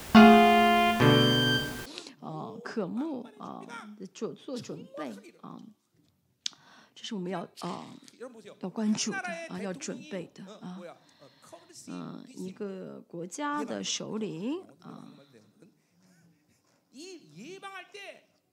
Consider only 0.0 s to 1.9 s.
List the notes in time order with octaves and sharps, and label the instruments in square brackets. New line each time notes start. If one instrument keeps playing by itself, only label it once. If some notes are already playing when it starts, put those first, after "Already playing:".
[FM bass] A3 [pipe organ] F4 [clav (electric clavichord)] G#4 F5 F#5
[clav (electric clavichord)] B2 D3 [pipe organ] G6